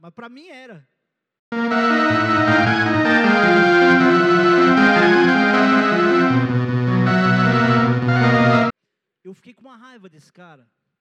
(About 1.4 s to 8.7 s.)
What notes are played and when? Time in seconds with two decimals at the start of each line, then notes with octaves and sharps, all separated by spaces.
1.52 A#3
1.71 A#3 E5 F#5
1.90 D#4
2.10 A2
2.29 D#4
2.47 A2 F5 G5
2.66 A2 F#5 G#5
2.86 D#4
3.05 A#3 G5 A5
3.23 G#3 F5 G5
3.43 F3
3.62 F3
3.82 C4
4.00 F3 E5 F#5
4.20 F3
4.39 F3
4.58 C4
4.77 G#3 F5 G5
4.96 F3 A5
5.02 F#5 G#5
5.15 C4
5.28 F5 G5
5.35 G#3
5.53 C4 E5 F#5
5.72 G#3
5.92 F3
6.11 C4
6.30 B2
6.49 B2
6.68 B2
6.87 F#3
7.06 F#3 E5 F#5
7.25 B2
7.44 A#3
7.64 B2
7.83 B2
8.02 B2
8.08 F5
8.16 F#5
8.21 A#3 D#5 F5
8.34 D#5 F5
8.40 B2
8.52 E5